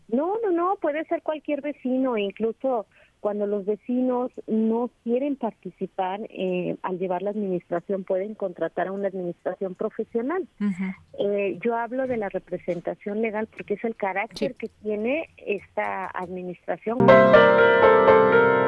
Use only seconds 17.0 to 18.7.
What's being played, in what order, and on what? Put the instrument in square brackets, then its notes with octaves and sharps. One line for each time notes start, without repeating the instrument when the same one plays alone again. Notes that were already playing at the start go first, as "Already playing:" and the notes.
Already playing: [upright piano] C3 G3 A#3
C5 E5
A#4 D5
A#4
A4 C5
A4 C5
A#4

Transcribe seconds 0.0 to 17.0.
No, no, no, puede ser cualquier vecino, incluso cuando los vecinos no quieren participar eh, al llevar la administración, pueden contratar a una administración profesional. Eh, yo hablo de la representación legal porque es el carácter que tiene esta administración